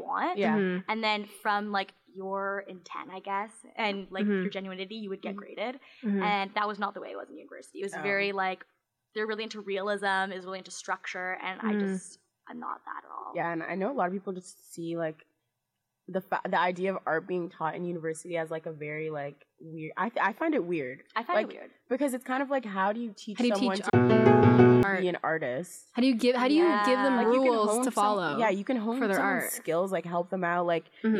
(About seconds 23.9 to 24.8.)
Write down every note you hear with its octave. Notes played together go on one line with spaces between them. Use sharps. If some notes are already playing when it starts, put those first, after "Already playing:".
B2 F#4
A3
B2 G#4
B2
B2 F#4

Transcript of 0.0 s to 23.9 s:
want. Yeah. Mhm. And then from like your intent, I guess, and like Mhm. your genuinity, you would get Mhm. graded. Mhm. And that was not the way it was in university. It was Oh. very like they're really into realism, is really into structure, and I Mhm. just I'm not that at all. Yeah, and I know a lot of people just see like the fa- the idea of art being taught in university as like a very like weird. I th- I find it weird I find Like, it weird. because it's kind of like how do you teach How do you someone teach to